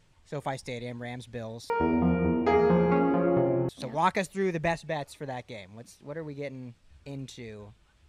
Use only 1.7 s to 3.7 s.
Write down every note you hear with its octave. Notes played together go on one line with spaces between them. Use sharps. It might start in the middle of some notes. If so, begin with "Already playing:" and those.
Already playing: A#4
E2
F3
E2
A#3 G#4
F3
C#4
F3
C3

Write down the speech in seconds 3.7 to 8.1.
So Yeah. walk us through the best bets for that game. What's what are we getting into?